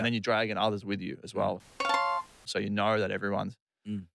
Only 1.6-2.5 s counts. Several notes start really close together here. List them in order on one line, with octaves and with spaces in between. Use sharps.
C#5 F5 A5 C6